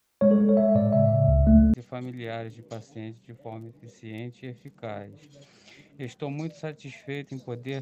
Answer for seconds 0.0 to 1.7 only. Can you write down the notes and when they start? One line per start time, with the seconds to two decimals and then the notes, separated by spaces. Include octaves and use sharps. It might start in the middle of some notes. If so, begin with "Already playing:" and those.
0.21 G#3 C#5
0.31 A4
0.39 G#3
0.49 C#5
0.57 G#3 E5
0.75 A2 D5
0.93 C#3 E5
1.11 C#3
1.28 C#2
1.47 A3